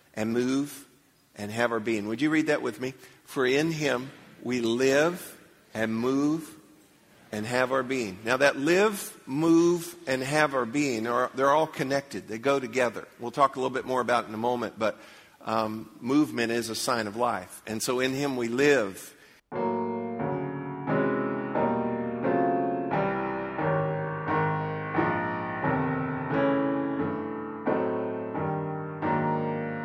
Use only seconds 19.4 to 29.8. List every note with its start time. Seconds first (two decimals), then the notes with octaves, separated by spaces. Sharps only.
19.52 A2 F#3 A#3
20.19 D2 C#3 F#3
20.87 C3 E3 G#3 C#4 F#4
21.55 E2 B2 G3 A#3 D#4
22.23 C#3 F#3 A3 C4 F4
22.91 C2 C3 E3 G3
23.58 A1 G#2 D#3
24.26 G#1 G#2 D#3
24.94 A#1 G#2 F3
25.62 G1 F2 C3 D#3
26.30 C#3 E3 A3 C#4 E4
26.98 G2 E3 A3
27.66 A2 F#3 A3 C4 D#4
28.34 G2 D#3 G3
29.02 G#2 D#3 F#3 A#3 D4